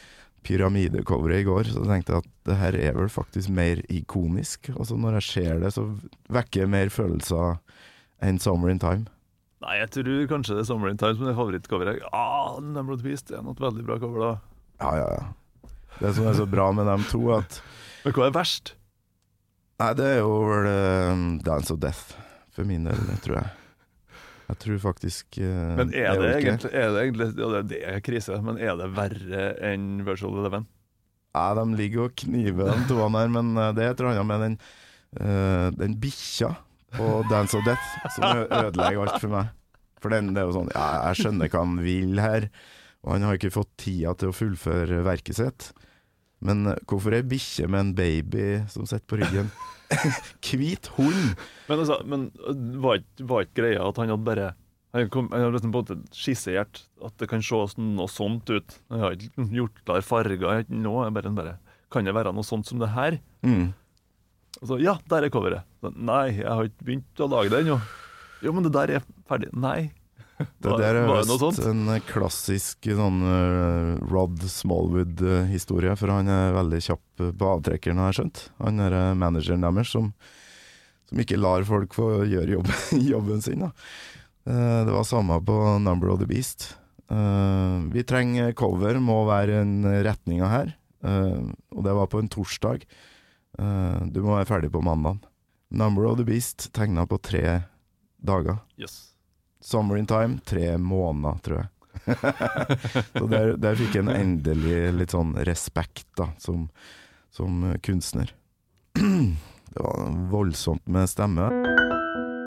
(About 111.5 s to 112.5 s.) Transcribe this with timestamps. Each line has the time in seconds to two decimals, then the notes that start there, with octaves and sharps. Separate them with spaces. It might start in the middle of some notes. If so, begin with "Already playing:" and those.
Already playing: B3
111.64 E4 G6
111.78 F#6
111.90 E4 E6
112.15 B3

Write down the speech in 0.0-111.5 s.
pyramidecoveret i går. Så tenkte jeg at det her er vel faktisk mer ikonisk. Og så når jeg ser det, så vekker det mer følelser enn Summer in Time. Nei, jeg tror kanskje det er Summer in Time som er favorittcoveret. Ah, Number of the Beast er noe veldig bra cover, da. Ja, ja, ja. Det som er så bra med dem to, at Men hva er verst? Nei, det er jo vel eh, Dance of Death, for min del, tror jeg. Jeg tror faktisk uh, Men er det, egentlig, er det egentlig Ja, det, det er krise, men er det verre enn Virtual Eleven? Ja, de ligger og kniver de to her, men eh, det er et eller annet med den, uh, den bikkja på Dance of Death som ødelegger alt for meg. For den, det er jo sånn Ja, jeg skjønner hva han vil her, og han har ikke fått tida til å fullføre verket sitt. Men hvorfor ei bikkje med en baby som sitter på ryggen? Hvit hund! Men, altså, men var ikke var ikke greia at han hadde bare Han hadde liksom måte skissert at det kan se noe sånt ut. Jeg har ikke gjort klar farger. jeg bare, bare Kan det være noe sånt som det her? Mm. Så, ja, der er coveret. Så, Nei, jeg har ikke begynt å lage det ennå. Jo, men det der er ferdig. Nei. Det der er visst en klassisk sånn uh, Rod Smallwood-historie, for han er veldig kjapp på avtrekkeren, har jeg skjønt. Han er eh, manageren deres som, som ikke lar folk få gjøre jobb, jobben sin. Eh, det var samme på Number of the Beast. Uh, vi trenger cover, må være en retninga her. Eh, og det var på en torsdag. Eh, du må være ferdig på mandag. Number of the Beast tegna på tre dager. Yes. Summer in Time, tre måneder, tror jeg. så der, der fikk jeg en endelig litt sånn respekt, da, som, som kunstner. det var voldsomt med stemme.